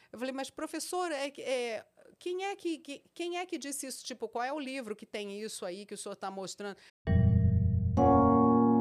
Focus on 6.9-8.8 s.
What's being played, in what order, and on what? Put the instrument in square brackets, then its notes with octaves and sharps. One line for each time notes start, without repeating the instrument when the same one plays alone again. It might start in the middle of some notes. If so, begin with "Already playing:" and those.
[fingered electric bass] E1 F#2 [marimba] A#2 E3 G3
[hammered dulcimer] A#2 C#4 [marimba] F#5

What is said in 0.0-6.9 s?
Eu falei, mas professor, é, é, quem, é que, que- quem é que disse isso? Tipo, qual é o livro que tem isso aí que o senhor está mostrando?